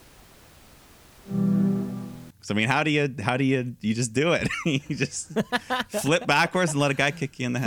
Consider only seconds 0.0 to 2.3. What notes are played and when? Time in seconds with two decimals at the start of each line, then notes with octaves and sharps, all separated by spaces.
1.25 B2 E3 G3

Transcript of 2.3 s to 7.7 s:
So I mean, how do you how do you you just do it? you just flip backwards and let a guy kick you in the head.